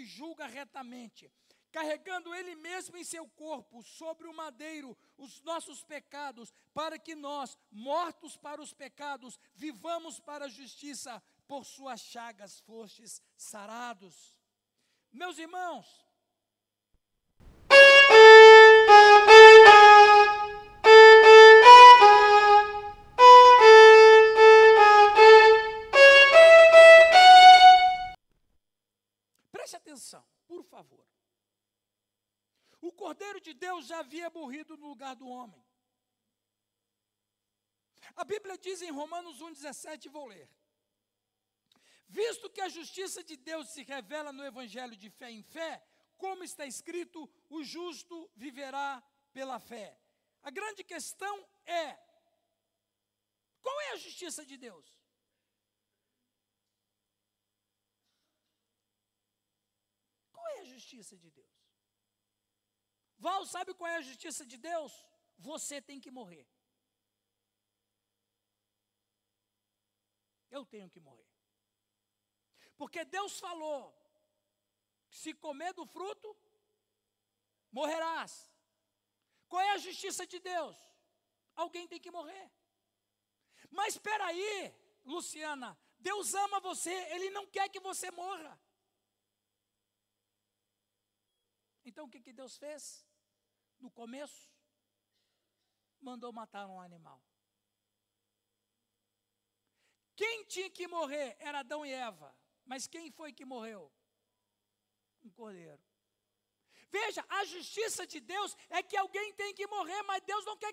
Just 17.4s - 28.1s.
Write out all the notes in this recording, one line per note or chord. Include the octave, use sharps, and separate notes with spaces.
C#5
A4
G#4
A4
G#4
A4
A4
B4
G#4
B4
A4
A4
G#4
A4
C#5
E5
E5
F#5